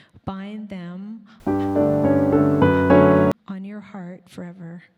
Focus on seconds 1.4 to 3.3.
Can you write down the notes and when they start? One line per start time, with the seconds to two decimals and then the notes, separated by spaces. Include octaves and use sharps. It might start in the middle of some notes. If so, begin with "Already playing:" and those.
1.47 G2 G4 G5
1.75 A3 D4 D5
1.80 D3
2.04 G2 C#4 C#5
2.32 D3 A4
2.37 A3
2.62 F#2 B4
2.90 D3 F#3 A3 C#4 C#5